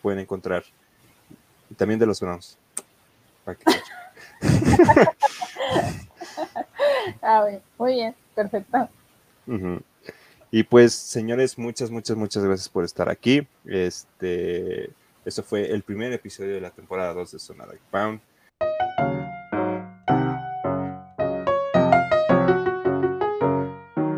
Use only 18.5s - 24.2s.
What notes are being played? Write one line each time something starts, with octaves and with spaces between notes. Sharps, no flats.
D#5
F#5
D#2 C#3 F#3 F5
G#2 F#3
C2 C3 D#3 F#5
F#2 C#3 F#3
C#2 C#3 F#3 D#5
C#5
F2 C3 F3 D#5
F5
D#5
C2 C3 F3 C#5
F#4
F#4
F#2 C#3 F#3 F#4
F#4
G#4
F#2 C#3 F#3 A#4
D#3 F#3